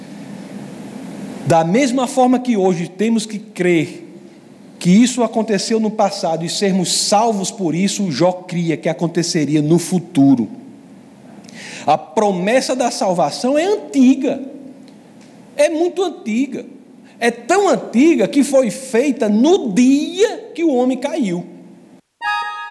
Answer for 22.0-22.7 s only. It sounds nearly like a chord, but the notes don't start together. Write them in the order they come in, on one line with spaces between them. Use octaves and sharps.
A#5 G#5 D#6